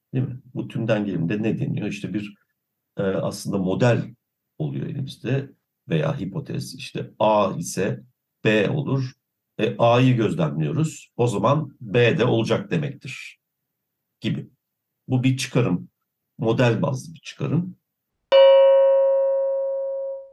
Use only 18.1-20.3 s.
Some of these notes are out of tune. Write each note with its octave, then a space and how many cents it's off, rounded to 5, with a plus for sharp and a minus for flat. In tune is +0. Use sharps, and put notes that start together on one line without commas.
C#5 -35 E5 -25 A#5 +30